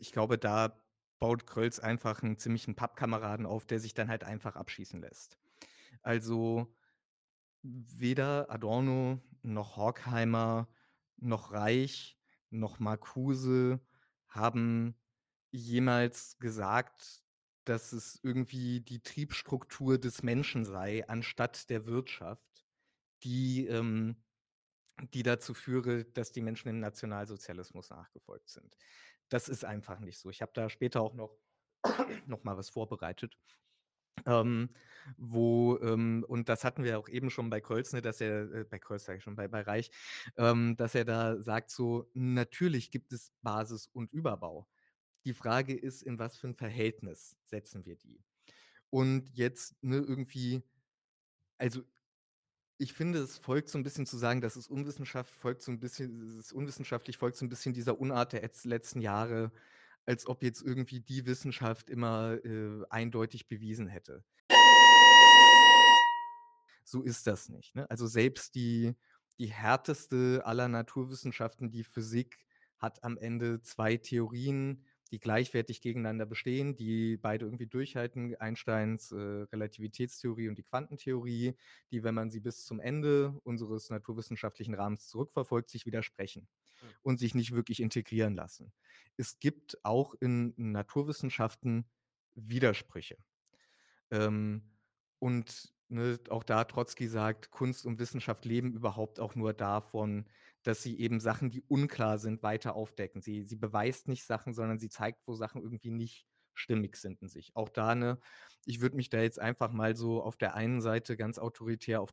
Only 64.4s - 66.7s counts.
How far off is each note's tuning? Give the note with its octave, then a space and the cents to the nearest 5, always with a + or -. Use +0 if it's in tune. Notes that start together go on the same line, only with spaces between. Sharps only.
A#5 +40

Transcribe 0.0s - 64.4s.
Ich glaube, da baut Krölz einfach einen ziemlichen Pappkameraden auf, der sich dann halt einfach abschießen lässt. Also, weder Adorno noch Horkheimer noch Reich noch Marcuse haben jemals gesagt, dass es irgendwie die Triebstruktur des Menschen sei, anstatt der Wirtschaft, die, ähm, die dazu führe, dass die Menschen dem Nationalsozialismus nachgefolgt sind. Das ist einfach nicht so. Ich habe da später auch noch, noch mal was vorbereitet. Ähm, wo, ähm, und das hatten wir auch eben schon bei Krölzne, dass er, äh, bei Krölz sage ich schon, bei, bei Reich, ähm, dass er da sagt, so, natürlich gibt es Basis und Überbau. Die Frage ist, in was für ein Verhältnis setzen wir die? Und jetzt ne, irgendwie, also ich finde, es folgt so ein bisschen zu sagen, dass es Unwissenschaft folgt so ein bisschen, es unwissenschaftlich folgt so ein bisschen dieser Unart der etz- letzten Jahre. Als ob jetzt irgendwie die Wissenschaft immer äh, eindeutig bewiesen hätte.